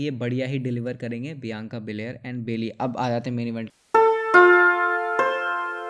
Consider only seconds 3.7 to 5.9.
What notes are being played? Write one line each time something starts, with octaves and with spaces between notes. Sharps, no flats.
A4
F4
C5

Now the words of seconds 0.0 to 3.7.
ये बढ़िया ही डिलीवर करेंगे बियांका बिलेयर एंड बेली अब आ जाते हैं मेन इवेंट